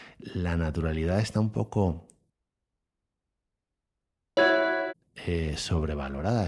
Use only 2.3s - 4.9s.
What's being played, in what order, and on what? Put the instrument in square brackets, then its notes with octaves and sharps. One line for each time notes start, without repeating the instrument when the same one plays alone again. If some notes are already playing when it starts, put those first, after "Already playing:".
[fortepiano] E4 F#4 [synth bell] C#5 G#6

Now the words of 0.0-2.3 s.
la naturalidad está un poco